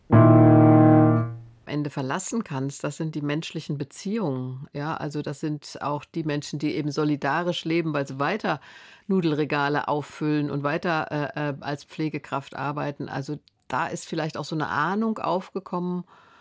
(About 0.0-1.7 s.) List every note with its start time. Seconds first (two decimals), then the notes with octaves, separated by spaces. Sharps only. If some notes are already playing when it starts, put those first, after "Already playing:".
0.12 A#2 D#3 E4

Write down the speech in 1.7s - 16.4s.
Ende verlassen kannst, das sind die menschlichen Beziehungen. Ja, also das sind auch die Menschen, die eben solidarisch leben, weil sie weiter Nudelregale auffüllen und weiter äh, äh, als Pflegekraft arbeiten. Also da ist vielleicht auch so eine Ahnung aufgekommen,